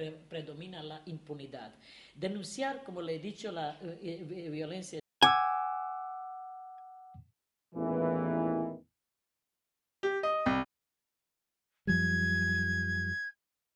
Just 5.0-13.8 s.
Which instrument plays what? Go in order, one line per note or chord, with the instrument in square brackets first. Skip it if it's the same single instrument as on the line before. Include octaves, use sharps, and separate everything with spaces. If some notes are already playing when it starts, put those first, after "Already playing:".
[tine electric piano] F#5 D6 E6 [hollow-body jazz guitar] G#5
[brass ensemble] A1 E2 A#2 D#3 E3
[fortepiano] G4
D#5
C2
[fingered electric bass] F#2 F3 G3 [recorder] G#6